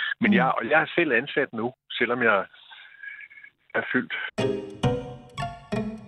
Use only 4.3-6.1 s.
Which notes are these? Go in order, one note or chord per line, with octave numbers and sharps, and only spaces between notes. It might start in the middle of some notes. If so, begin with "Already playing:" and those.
G#3 C4 D#4 G4 G#4
B3 C4 D4 A#4 C5
F5 A5 C#6
G#3 A3